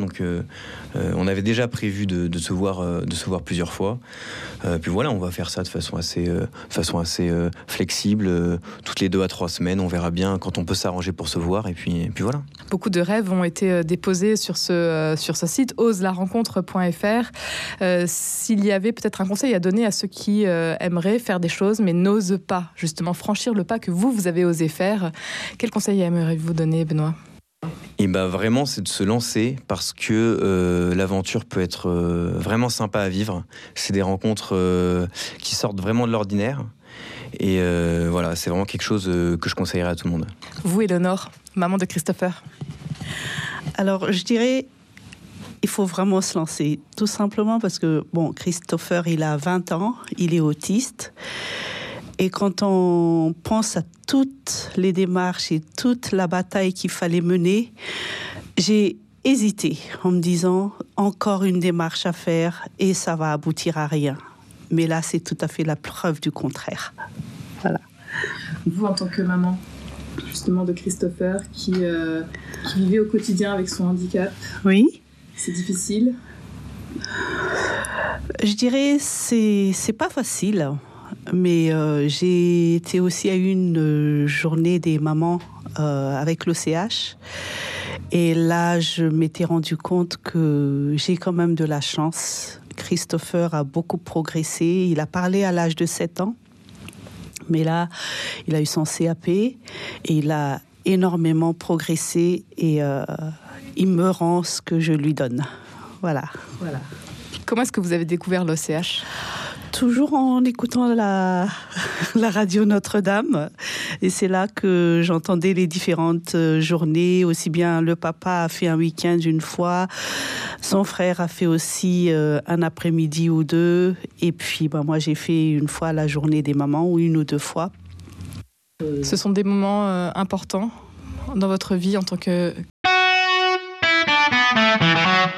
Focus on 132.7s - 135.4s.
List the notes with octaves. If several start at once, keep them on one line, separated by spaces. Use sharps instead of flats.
F#4
E4
D4
B3
A3
E3
E3
F#3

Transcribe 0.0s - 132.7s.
Donc, euh, on avait déjà prévu de, se voir, de se voir plusieurs fois. Puis voilà, on va faire ça de façon assez, façon assez flexible, toutes les deux à trois semaines. On verra bien quand on peut s'arranger pour se voir. Et puis, puis voilà. Beaucoup de rêves ont été déposés sur ce, sur ce site, oselarencontre.fr. S'il y avait peut-être un conseil à donner à ceux qui aimeraient faire des choses mais n'osent pas, justement, franchir le pas que vous, vous avez osé faire, quel conseil aimeriez-vous donner, Benoît? Et bah vraiment, c'est de se lancer parce que euh, l'aventure peut être euh, vraiment sympa à vivre. C'est des rencontres euh, qui sortent vraiment de l'ordinaire. Et euh, voilà, c'est vraiment quelque chose euh, que je conseillerais à tout le monde. Vous, Eleonore, maman de Christopher. Alors, je dirais, il faut vraiment se lancer, tout simplement parce que, bon, Christopher, il a 20 ans, il est autiste. Et quand on pense à toutes les démarches et toute la bataille qu'il fallait mener, j'ai hésité en me disant encore une démarche à faire et ça va aboutir à rien. Mais là, c'est tout à fait la preuve du contraire. Voilà. Vous, en tant que maman, justement, de Christopher, qui, euh, qui vivait au quotidien avec son handicap, Oui. c'est difficile? Je dirais c'est c'est pas facile, mais euh, j'ai été aussi à une euh, journée des mamans euh, avec l'OCH. Et là, je m'étais rendu compte que j'ai quand même de la chance. Christopher a beaucoup progressé. Il a parlé à l'âge de 7 ans. Mais là, il a eu son CAP et il a énormément progressé et euh, il me rend ce que je lui donne. Voilà. voilà. Comment est-ce que vous avez découvert l'OCH Toujours en écoutant la, la radio Notre-Dame. Et c'est là que j'entendais les différentes euh, journées. Aussi bien le papa a fait un week-end une fois, son frère a fait aussi euh, un après-midi ou deux. Et puis bah, moi j'ai fait une fois la journée des mamans ou une ou deux fois. Ce sont des moments euh, importants dans votre vie en tant que,